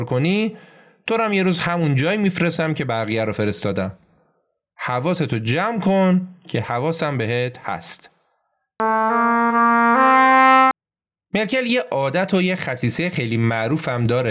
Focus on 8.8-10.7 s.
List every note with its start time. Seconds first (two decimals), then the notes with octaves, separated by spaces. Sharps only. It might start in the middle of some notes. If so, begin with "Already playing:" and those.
Already playing: A3
9.10 A#3
9.52 A#3
9.95 C4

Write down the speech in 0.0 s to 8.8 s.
کنی تو هم یه روز همون جای میفرستم که بقیه رو فرستادم. حواستو جمع کن که حواسم بهت هست.